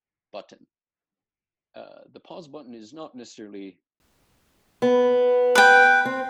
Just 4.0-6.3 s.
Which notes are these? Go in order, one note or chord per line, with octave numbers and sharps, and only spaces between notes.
B3
B4 G5
C4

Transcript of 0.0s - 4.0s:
button. Uh, the pause button is not necessarily